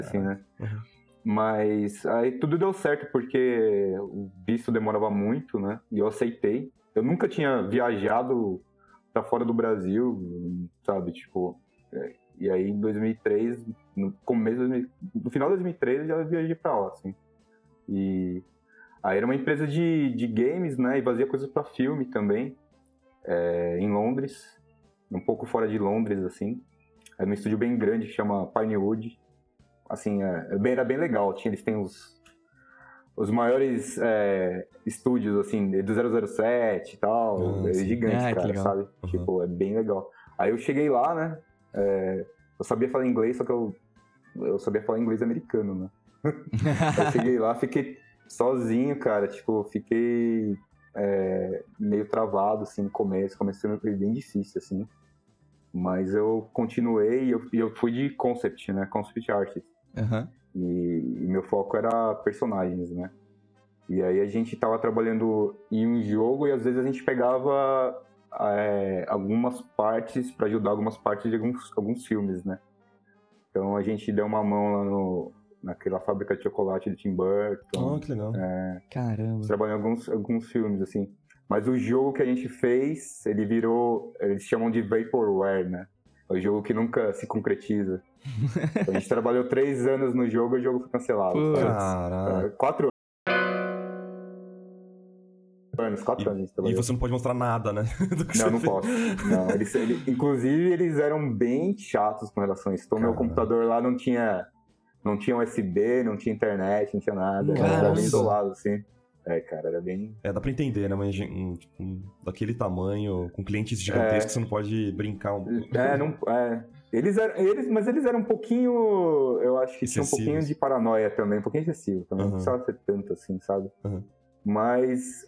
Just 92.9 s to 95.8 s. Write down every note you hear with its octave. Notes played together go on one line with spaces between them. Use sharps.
F#3 B3 F4 C5 D5 D#5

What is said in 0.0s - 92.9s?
assim, né? Uhum. Mas aí tudo deu certo porque o visto demorava muito, né? E eu aceitei. Eu nunca tinha viajado pra fora do Brasil, sabe? Tipo, é, e aí em 2003, no começo, de 2000 no final de 2003 eu já viajei pra lá, assim. E aí era uma empresa de, de games, né? E fazia coisas pra filme também, é, em Londres, um pouco fora de Londres, assim. Era um estúdio bem grande que chama Pinewood assim, é, é era bem legal. Tinha, eles têm os, os maiores é, estúdios, assim, do 007 e tal. Ah, é gigante, Ah, cara, sabe? Uhum. Tipo, é bem legal. Aí eu cheguei lá, né? é, eu sabia falar inglês, só que eu, eu sabia falar inglês americano, né? eu cheguei lá, fiquei sozinho, cara. Tipo, fiquei é, meio travado, assim, no começo. Comecei foi bem difícil, assim. Mas eu continuei e eu, eu fui de concept, né? Concept artist. Aham. E, e meu foco era personagens, né? E aí a gente tava trabalhando em um jogo e às vezes a gente pegava é, algumas partes para ajudar algumas partes de alguns, alguns filmes, né? Então a gente deu uma mão lá no, naquela fábrica de chocolate do Tim Burton. Oh, que legal. Caramba. Trabalhou em alguns, alguns filmes, assim. Mas o jogo que a gente fez, ele virou. Eles chamam de Vaporware, né? É o jogo que nunca se concretiza. A gente trabalhou três anos no jogo e o jogo foi cancelado. Caralho. É, Quatro